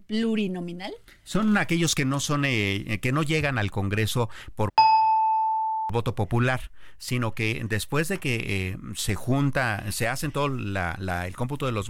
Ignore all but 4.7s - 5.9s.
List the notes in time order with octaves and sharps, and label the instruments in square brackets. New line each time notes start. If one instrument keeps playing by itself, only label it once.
[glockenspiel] A5